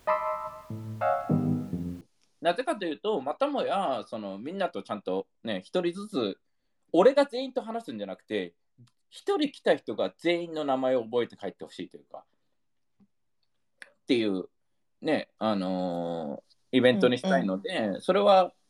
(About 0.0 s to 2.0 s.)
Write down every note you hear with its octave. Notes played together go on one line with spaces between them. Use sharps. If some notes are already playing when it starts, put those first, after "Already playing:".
D#5 A5 B5 C6 D6 E6
A2
C#5 D#5 F5 F#5 G#5 E6
G#2 D#3 G3 B3
F2